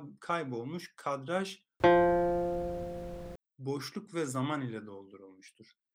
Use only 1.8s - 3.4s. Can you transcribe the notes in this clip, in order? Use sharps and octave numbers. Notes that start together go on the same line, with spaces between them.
F3